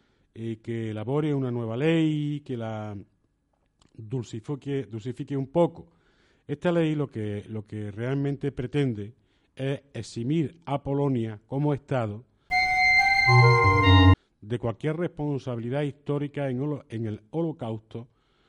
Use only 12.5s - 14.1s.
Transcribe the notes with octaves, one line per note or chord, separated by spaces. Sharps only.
F#5 C7
G5
B2 C6
A#4
G2
F#2 A#5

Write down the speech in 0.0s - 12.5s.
y que elabore una nueva ley, que la dulcifique, dulcifique un poco. Esta ley lo que, lo que realmente pretende es eximir a Polonia como Estado